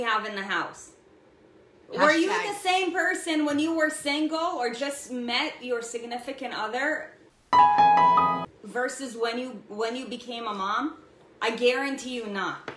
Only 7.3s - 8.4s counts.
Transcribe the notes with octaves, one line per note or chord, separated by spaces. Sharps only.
B5
G#5
G#5
B5
D#6